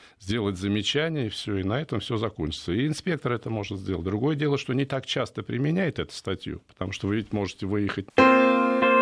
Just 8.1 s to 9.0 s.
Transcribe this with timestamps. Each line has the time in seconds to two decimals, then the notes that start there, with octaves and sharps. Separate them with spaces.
8.18 A#3 C4 F4 C5
8.82 A#3 F4 C5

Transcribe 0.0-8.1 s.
сделать замечание, и все, и на этом все закончится. И инспектор это может сделать. Другое дело, что не так часто применяет эту статью, потому что вы ведь можете выехать